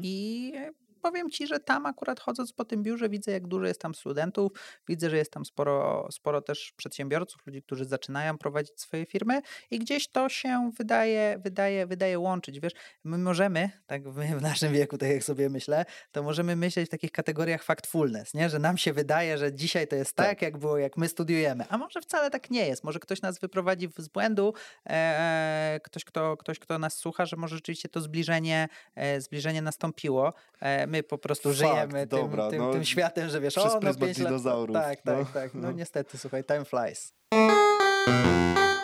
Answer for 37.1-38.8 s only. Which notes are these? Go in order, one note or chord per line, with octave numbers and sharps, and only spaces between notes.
A3
G#4
G4
B2
F2
G4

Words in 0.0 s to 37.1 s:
I powiem ci, że tam akurat chodząc po tym biurze widzę, jak dużo jest tam studentów, widzę, że jest tam sporo, sporo też przedsiębiorców, ludzi, którzy zaczynają prowadzić swoje firmy i gdzieś to się wydaje, wydaje, wydaje łączyć. Wiesz, my możemy, tak w naszym wieku, tak jak sobie myślę, to możemy myśleć w takich kategoriach factfulness, nie? że nam się wydaje, że dzisiaj to jest tak, tak jak było, jak my studiujemy, a może wcale tak nie jest. Może ktoś nas wyprowadzi z błędu, e, ktoś, kto, ktoś, kto nas słucha, że może rzeczywiście to zbliżenie, e, zbliżenie nastąpiło. E, my my po prostu Fakt, żyjemy dobra, tym, tym, no, tym, światem, że wiesz, przez o, no pięć dinozaurów. Lat, tak, tak, no, tak. No, no, niestety, słuchaj, time flies.